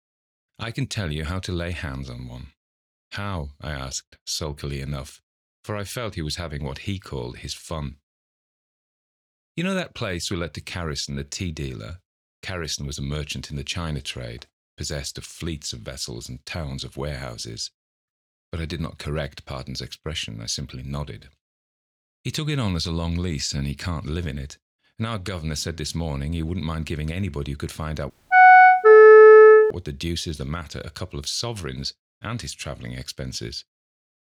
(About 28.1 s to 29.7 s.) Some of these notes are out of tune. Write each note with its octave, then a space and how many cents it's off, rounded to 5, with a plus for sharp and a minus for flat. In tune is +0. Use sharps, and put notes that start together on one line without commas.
F#5 +0
A4 -25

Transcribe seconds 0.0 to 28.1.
I can tell you how to lay hands on one. How? I asked, sulkily enough, for I felt he was having what he called his fun. You know that place we let to Carrison, the tea dealer? Carrison was a merchant in the China trade, possessed of fleets of vessels and towns of warehouses. But I did not correct Parton's expression, I simply nodded. He took it on as a long lease and he can't live in it. And our governor said this morning he wouldn't mind giving anybody who could find out